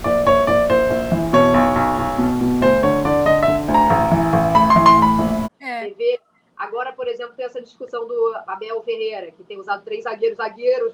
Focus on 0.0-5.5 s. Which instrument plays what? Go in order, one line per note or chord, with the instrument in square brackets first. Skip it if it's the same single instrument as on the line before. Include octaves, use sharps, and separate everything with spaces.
[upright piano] A#1 D5
A#1 C#5
A#1 D5
A#1 C5
A#1
E3
B2 C#5
B1
B1
B1
B2
B2
D2 C5
D3 C#5
D3 D5
D3 D#5
E5
D3
D2
A#5
A1
E3
A1
A2 B5
C6
E3
C6
A2 B5
A#1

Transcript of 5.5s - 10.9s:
É. Você vê. Agora, por exemplo, tem essa discussão do Abel Ferreira, que tem usado três zagueiros, zagueiros